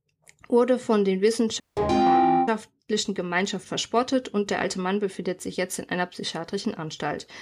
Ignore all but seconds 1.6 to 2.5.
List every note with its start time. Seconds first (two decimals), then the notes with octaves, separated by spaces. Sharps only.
1.77 D#2 C#3 G#3
1.89 C4 F4 G5
2.06 E3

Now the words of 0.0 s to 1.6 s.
wurde von den